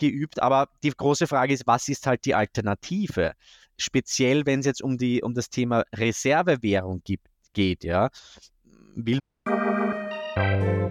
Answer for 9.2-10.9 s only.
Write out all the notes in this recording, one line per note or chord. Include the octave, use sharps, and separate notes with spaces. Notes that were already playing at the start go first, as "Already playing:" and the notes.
G#3 A#3 G4 D#5
A#5
G2 C5 E5 G5
F3 A4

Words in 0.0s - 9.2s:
geübt, aber die große Frage ist, was ist halt die Alternative? Speziell, wenn es jetzt um, die, um das Thema Reservewährung gibt, geht, ja. Will